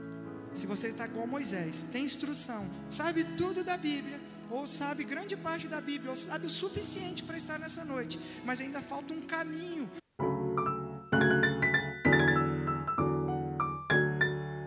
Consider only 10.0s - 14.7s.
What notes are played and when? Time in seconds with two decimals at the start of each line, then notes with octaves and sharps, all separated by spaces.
10.19 D2 C#3 F#3 A3 B5
10.57 D6
10.66 E6
11.12 D2 C#3 F#3 A3 F#6
11.21 G#6
11.30 F#6
11.43 A6
11.62 B6
11.74 A6
12.05 E2 D3 F#3 B6
12.12 A6
12.19 G#6
12.28 A6
12.36 E6
12.67 E6
12.87 E6
12.98 E2 D3 F#3 D6
13.28 F#5
13.60 D6
13.90 D2 D3 F#3 G#6
14.21 A6